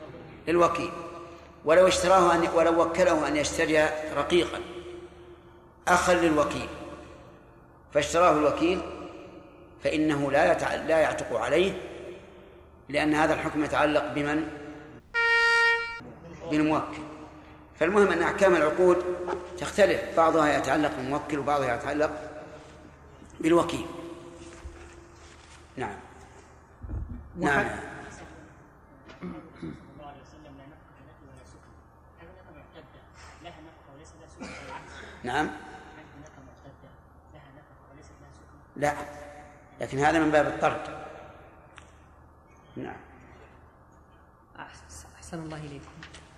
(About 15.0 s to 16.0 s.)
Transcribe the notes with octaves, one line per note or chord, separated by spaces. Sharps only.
A#4